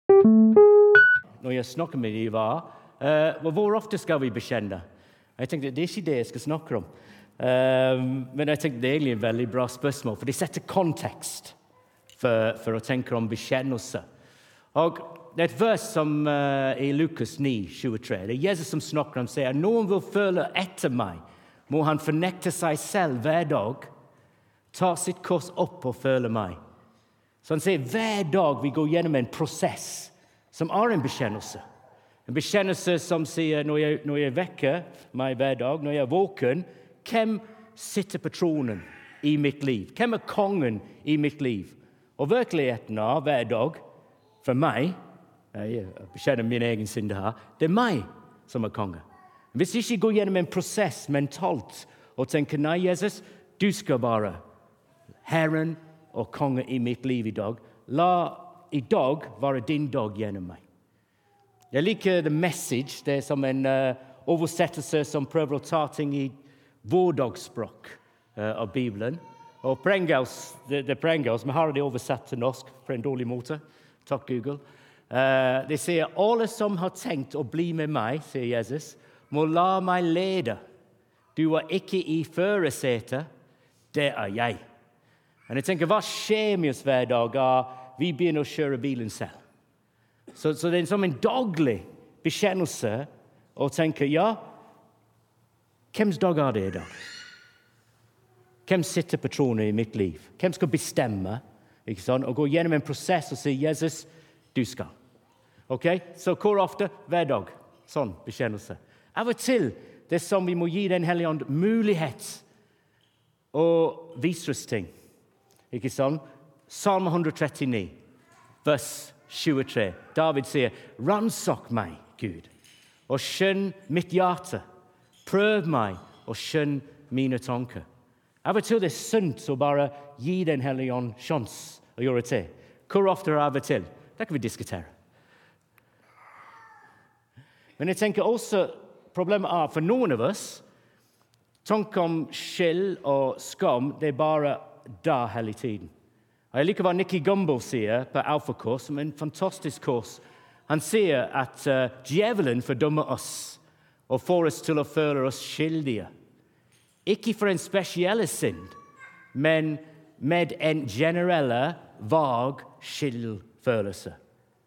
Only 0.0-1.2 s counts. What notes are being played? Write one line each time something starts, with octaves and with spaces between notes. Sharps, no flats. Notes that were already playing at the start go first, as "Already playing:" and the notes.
G4
A3
G#4
F#6